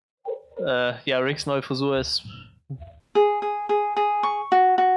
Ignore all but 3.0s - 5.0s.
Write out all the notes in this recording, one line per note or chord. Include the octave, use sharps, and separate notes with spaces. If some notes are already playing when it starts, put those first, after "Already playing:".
G#4
G#4
G#4
G#4
C#6
F#4
F#4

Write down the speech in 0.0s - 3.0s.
Äh, ja, Ricks neue Frisur ist.